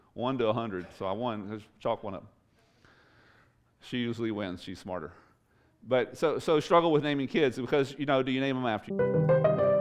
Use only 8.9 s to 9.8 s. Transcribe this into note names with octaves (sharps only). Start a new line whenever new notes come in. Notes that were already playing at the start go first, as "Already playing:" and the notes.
Already playing: G3
C3 B4
D#3 B4
C3 C5
G3 D#5
G3 D5